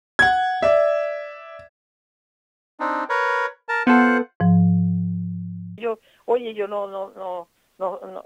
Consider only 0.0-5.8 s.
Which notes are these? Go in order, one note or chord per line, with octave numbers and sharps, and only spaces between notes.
F#5 G#6
D5 E5
C4 D4 D#4
A#4 B4 C#5
A#4 A5
B3 F4 A4 C5 F#5
G#2 F3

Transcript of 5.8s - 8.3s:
yo, oye, yo no, no, no, no,